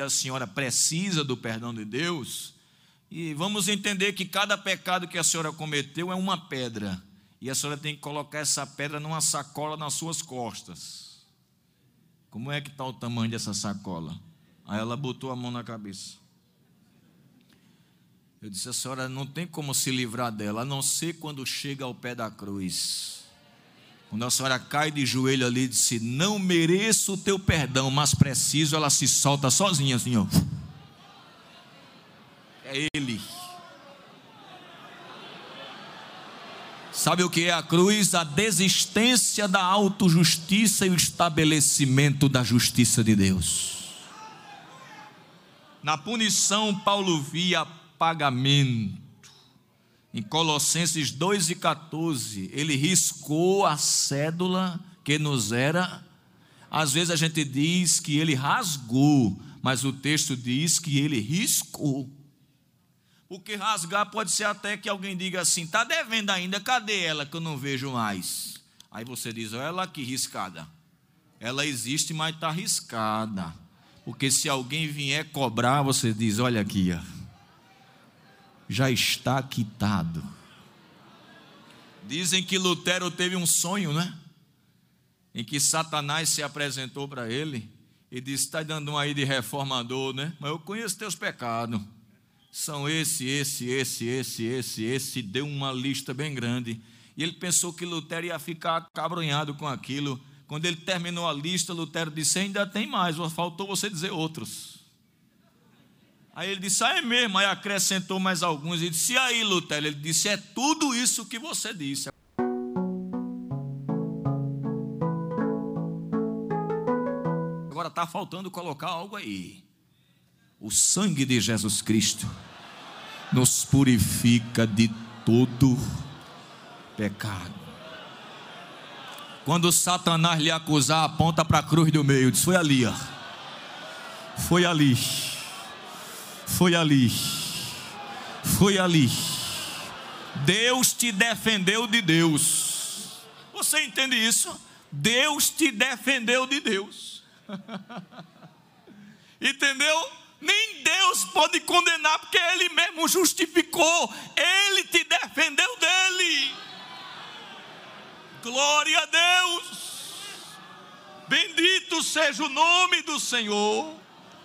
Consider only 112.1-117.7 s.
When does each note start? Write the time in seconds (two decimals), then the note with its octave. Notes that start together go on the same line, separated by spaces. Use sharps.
112.39 B3 F#4
112.76 F#3
113.13 B3
113.51 C#3
113.89 E3 A3 C#4
114.25 C#3
114.63 E3 A3 C#4
115.01 E3 B4
115.31 B4
115.38 A3 C#4 A4
115.76 E3
116.13 A3 C#4
116.50 E3 G#4
116.70 A4
116.87 B3 B4
117.06 C#5
117.25 E3 B4